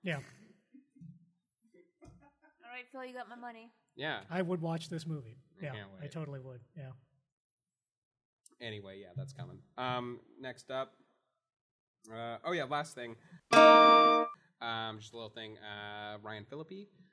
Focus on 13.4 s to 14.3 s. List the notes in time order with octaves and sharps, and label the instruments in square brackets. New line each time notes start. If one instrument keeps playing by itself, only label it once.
[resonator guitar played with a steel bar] A#3 D#4 [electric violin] D6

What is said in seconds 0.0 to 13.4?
Yeah, All right, Phil, you got my money. Yeah. I would watch this movie. Yeah, can't wait. I totally would. Yeah. Anyway, yeah, that's coming. Um, next up. Uh, oh yeah, last thing.